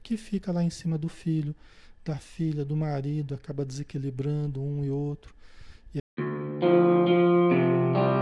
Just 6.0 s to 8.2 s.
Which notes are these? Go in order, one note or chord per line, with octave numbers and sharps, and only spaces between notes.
D2
F3
F3
C3
G3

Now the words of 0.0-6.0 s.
que fica lá em cima do filho, da filha, do marido, acaba desequilibrando um e outro. E